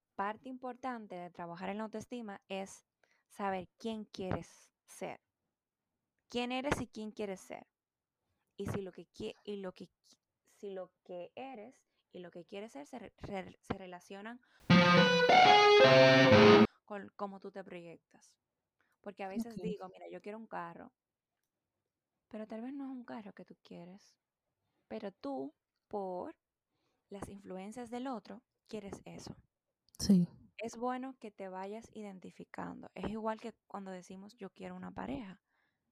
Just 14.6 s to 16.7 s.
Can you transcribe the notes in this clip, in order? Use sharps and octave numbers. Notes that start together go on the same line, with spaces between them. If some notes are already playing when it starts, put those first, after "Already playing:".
F3
B4
F5 F#5
G#4 G#5
C5 E5
A2 G#4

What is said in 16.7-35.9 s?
con cómo tú te proyectas. Porque a veces digo, mira, yo quiero un carro, pero tal vez no es un carro que tú quieres. Pero tú, por las influencias del otro, quieres eso. Sí. es bueno que te vayas identificando. Es igual que cuando decimos yo quiero una pareja.